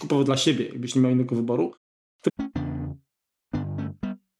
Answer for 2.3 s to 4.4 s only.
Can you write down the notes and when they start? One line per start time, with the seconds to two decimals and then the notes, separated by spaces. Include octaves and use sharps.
2.39 A3 C#4
2.55 E2 C#3 B3 D4
3.53 G2 D3 B3 D4
3.78 A3 C#4
4.03 G3 B3